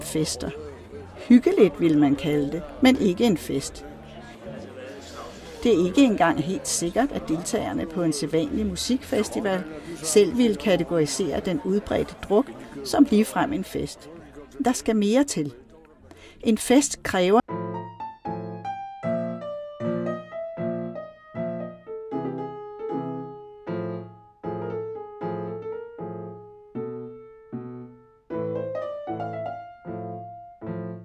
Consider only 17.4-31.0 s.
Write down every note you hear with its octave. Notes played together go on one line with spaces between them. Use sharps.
A2 F3 B5
A#5
A5
A2 F3 G#5
G5
A#2 F3 E5
D5
A#2 F3 D5
D#5
E5
A#2 F3 E5
D#5
A#2 F3 E5
D#5
A4
C3 E3 G#4
G4
G#4
A4
C3 E3 G#4
A2 F3
A2 F3 G#4
A#4
A4
G#4
A2 F3 G#4
A4
A4
A#4
A2 F3 G#4
B2 A4
B2
A2 E3 B4
C5
D#5
D5
A2 E3 F#5
F5
E5
F5
A2 F3
A2 F3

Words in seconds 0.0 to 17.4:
fester. Hyggeligt vil man kalde det, men ikke en fest. Det er ikke engang helt sikkert, at deltagerne på en sædvanlig musikfestival selv vil kategorisere den udbredte druk som ligefrem en fest. Der skal mere til. En fest kræver